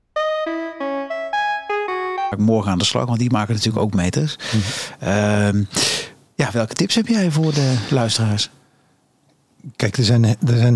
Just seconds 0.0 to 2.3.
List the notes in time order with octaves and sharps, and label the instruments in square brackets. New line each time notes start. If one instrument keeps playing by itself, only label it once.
[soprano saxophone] D#5
E4
C#4
E5
G#5
G#4
F#4
G5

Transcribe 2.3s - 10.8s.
ik morgen aan de slag. Want die maken natuurlijk ook meters. Mm ja, welke tips heb jij voor de luisteraars? Kijk, er zijn, er zijn